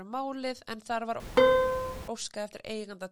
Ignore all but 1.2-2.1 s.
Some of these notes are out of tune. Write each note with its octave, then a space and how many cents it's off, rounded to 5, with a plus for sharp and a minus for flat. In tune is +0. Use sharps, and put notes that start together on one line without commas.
C5 -25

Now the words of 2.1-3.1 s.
óskað eftir eiganda